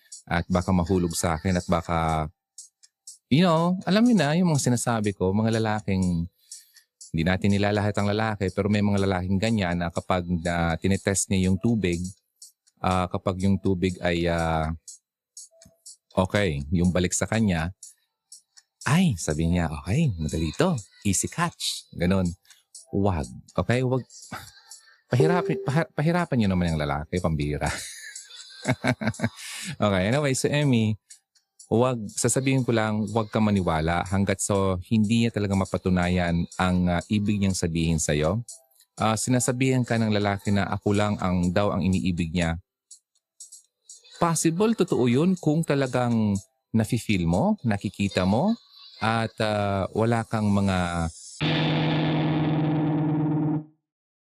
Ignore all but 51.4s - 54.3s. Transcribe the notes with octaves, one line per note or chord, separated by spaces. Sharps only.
D3 D#3 B3 E4